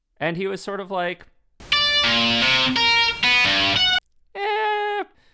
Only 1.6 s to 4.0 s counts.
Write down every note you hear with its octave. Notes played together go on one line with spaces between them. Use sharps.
D5
A#2
C3
A#4
B3
G2
F#5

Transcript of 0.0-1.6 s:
And he was sort of like,